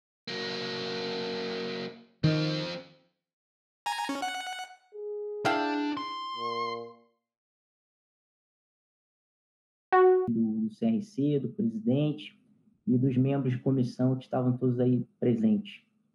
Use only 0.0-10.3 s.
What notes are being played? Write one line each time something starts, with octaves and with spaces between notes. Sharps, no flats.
F#3 A#3
D#3 F3 C4
G#5 A#5
C#4
F#5
G#4
D4 E4 F5 G5 A5
C6
A#2
F#4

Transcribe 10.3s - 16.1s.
do, do CRC, do presidente e dos membros de comissão que estavam todos aí presentes.